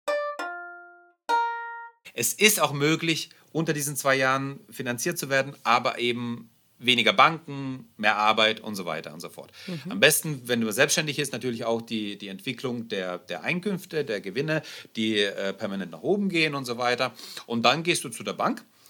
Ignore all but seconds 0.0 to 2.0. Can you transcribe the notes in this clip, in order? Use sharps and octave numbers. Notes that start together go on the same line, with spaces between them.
D5
F4
A#4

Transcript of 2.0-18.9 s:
Es ist auch möglich, unter diesen zwei Jahren finanziert zu werden, aber eben weniger Banken, mehr Arbeit und so weiter und so fort. Mhm. Am besten, wenn du selbstständig bist, natürlich auch die, die Entwicklung der, der Einkünfte, der Gewinne, die äh, permanent nach oben gehen und so weiter. Und dann gehst du zu der Bank